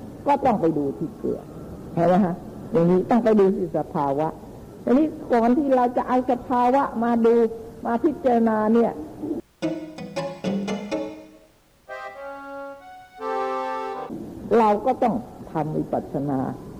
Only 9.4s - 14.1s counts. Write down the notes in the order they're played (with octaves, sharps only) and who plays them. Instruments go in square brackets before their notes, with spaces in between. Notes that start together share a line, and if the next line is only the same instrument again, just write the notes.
[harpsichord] E3 F3 D#4 E4
B3
C#4 F4 G#5 A5 B5
B1 D3 F3 G3 B3
G#3 A#3 B3 A4 D5 F5
C#4 D#4 A4
[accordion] G4 C5 D#5 E5 G5
C#4
F#5
C4 G4 A4
D#3 G3 B3 C4